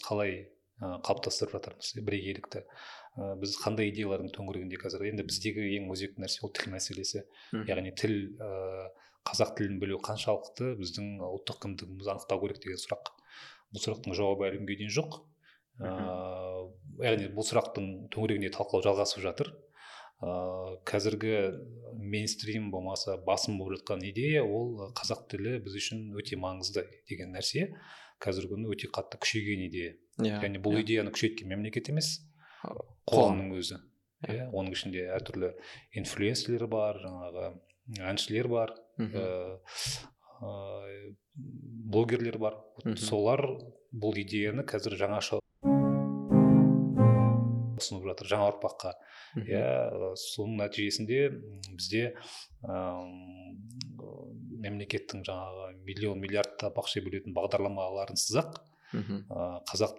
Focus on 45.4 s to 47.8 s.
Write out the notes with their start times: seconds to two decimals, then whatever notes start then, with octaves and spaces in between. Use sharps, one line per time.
45.63 C#3 G#3 C#4
46.29 C3 D#3 G#3 C4
46.95 A#2 G#3 C4